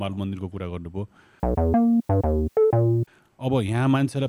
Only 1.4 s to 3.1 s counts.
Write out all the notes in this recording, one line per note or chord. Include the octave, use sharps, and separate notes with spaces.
B1
E2
A#3
G2
D#2
A4
A#2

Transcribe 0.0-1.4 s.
माल मन्दिरको कुरा गर्नुभयो।